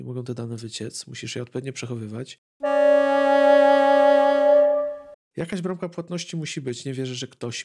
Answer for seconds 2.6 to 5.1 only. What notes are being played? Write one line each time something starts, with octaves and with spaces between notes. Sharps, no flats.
C#4 D5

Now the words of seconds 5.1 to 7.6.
Jakaś bramka płatności musi być. Nie wierzę, że ktoś,